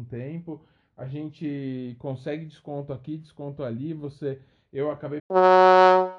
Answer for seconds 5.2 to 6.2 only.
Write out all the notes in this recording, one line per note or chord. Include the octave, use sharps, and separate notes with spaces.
F#3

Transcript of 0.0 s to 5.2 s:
tempo. A gente consegue desconto aqui, desconto ali. Você, eu acabei